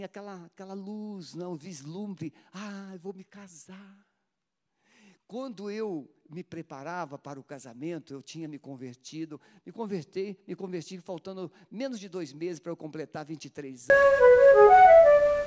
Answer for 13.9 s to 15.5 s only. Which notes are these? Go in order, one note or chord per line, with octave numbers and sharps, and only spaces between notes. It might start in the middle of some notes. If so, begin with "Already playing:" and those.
Already playing: C#5
B4
C#5
G#4
F#5
E5
D5
D5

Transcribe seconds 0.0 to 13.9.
aquela, aquela luz, não, vislumbre, ah, eu vou me casar. Quando eu me preparava para o casamento, eu tinha me convertido, me converti, me converti faltando menos de dois meses para eu completar 23